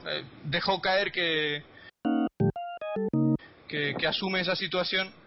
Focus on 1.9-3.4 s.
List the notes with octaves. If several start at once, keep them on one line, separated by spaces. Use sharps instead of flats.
A#3 C#4 D#4 F5 F#5
A2 D3 F3 G3 A3 G4
F5
D#5 G#5
G3 A4
C#3 A#3 D#4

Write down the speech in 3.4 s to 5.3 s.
que, asume esa situación.